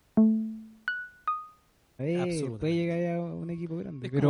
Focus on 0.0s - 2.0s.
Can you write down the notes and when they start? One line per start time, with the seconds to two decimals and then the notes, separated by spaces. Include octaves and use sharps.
0.17 A3
0.88 F#6
1.28 D#6